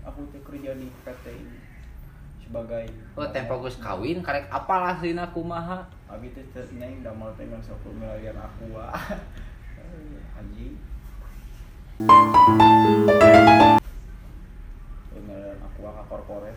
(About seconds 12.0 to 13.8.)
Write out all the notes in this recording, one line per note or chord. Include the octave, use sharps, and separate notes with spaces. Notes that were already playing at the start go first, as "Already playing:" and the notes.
Already playing: A2
D4 C6
B5
A2
A5
G#3
D5
A2 E5
F5
G#5
D4 A5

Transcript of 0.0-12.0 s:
aku teh kerja di PT ini sebagai oh teh fokus kawin karek apal aslina kumaha? Abi teh teh nyaing damel teh ngan 10 miliar aku haji.